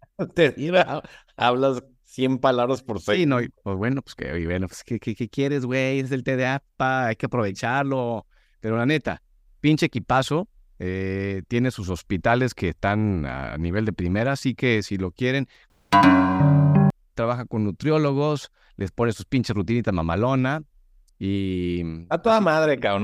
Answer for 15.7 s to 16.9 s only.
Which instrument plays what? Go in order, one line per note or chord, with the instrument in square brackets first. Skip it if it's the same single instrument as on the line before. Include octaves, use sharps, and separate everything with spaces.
[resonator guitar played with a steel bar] G2
[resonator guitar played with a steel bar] F#2 [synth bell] C#4
[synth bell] D3
G3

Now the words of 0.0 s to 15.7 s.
Te dieron, hablas 100 palabras por seis. Sí, no, pues bueno, pues que, bueno, pues ¿qué, qué, quieres, güey? Es el TDA, pa, hay que aprovecharlo. Pero la neta, pinche equipazo, eh, tiene sus hospitales que están a nivel de primera, así que si lo quieren,